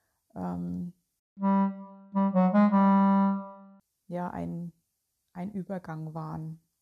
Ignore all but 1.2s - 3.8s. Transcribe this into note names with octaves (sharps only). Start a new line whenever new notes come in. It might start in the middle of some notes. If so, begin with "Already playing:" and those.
G3
G3
F#3
G#3
G3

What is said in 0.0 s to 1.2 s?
ähm,